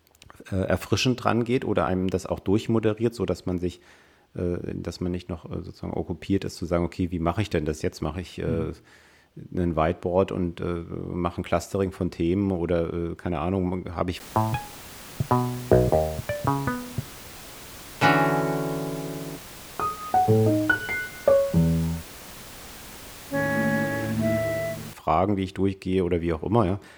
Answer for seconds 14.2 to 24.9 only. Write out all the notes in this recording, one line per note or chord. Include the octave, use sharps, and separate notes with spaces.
A2
G#5
B2
B1
D#2
D5
C#3
B3
D3 E3 C#4 F#4
D#6
F#5
A2
D#4
F#6
C7
C#5
E2
D#2 A2 C#4
E5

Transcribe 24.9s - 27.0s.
Fragen, die ich durchgehe oder wie auch immer. Ja?